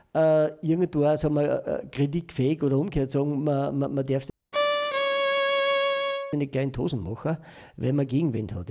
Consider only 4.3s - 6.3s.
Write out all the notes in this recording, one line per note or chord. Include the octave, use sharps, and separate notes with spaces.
D5
C#5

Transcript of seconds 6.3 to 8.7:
nicht kleinen Tosen machen, weil man Gegenwind hat.